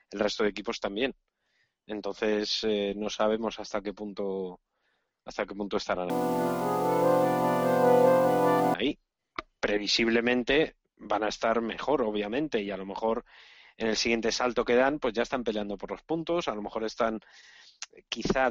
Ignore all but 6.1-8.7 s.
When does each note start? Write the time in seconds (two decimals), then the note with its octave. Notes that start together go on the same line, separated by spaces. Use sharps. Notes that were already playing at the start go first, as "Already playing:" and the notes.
Already playing: C3 F3 B3 D4
6.39 F4
6.61 G#4
6.81 A4
7.01 C5
7.21 D5
7.42 D5
7.61 C5
7.82 B4
8.03 C5
8.24 B4
8.43 D5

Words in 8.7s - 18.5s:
ahí. Previsiblemente van a estar mejor, obviamente, y a lo mejor en el siguiente salto que dan, pues ya están peleando por los puntos, a lo mejor están quizá